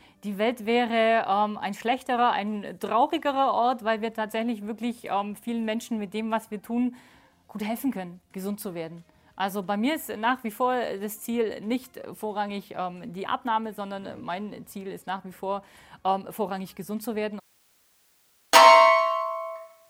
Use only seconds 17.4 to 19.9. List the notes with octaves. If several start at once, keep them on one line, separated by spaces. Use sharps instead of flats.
E5 A#5 C6 C#6